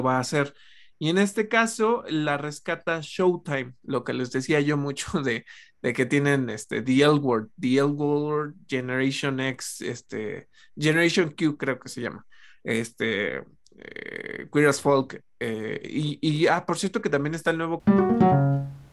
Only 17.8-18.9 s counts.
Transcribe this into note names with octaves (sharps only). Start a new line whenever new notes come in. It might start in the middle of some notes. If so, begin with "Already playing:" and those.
G3
F#4
A#3
F#3
C#3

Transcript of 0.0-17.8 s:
va a hacer. Y en este caso la rescata Showtime, lo que les decía yo mucho de, de que tienen este, The L Word, The L Word, Generation X, este, Generation Q creo que se llama, este, eh, Queer as Folk. Eh, y, y, ah, por cierto que también está el nuevo